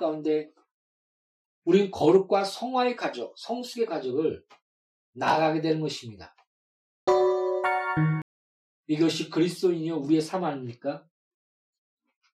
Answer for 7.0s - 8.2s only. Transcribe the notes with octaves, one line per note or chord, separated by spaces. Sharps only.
F#4 C#5 D5 B5
F#5 A#5 C#6 F6 A6 C#7
D#3